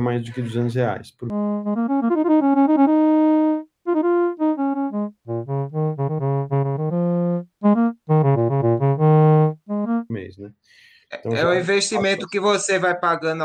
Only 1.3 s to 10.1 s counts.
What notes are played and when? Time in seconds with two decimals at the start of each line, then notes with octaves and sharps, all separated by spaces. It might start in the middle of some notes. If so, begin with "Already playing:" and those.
Already playing: G#3
1.65 G#3
1.76 A#3
1.89 C#4
2.02 A#3
2.10 F4
2.16 D#4
2.24 F4
2.28 D#4
2.42 C#4
2.55 C#4
2.68 D#4
2.77 C#4
2.87 D#4
3.87 F4
3.95 D#4
4.03 F4
4.40 D#4
4.58 C#4
4.75 C#4
4.92 G#3
5.27 A#2
5.45 C#3
5.72 D#3
5.98 C#3
6.09 D#3
6.20 C#3
6.51 C#3
6.64 C#3
6.78 D#3
6.91 F3
7.64 G#3
7.75 A#3
8.09 D#3
8.23 C#3
8.36 A#2
8.50 C#3
8.62 A#2
8.80 C#3
8.98 D#3
9.69 G#3
9.86 A#3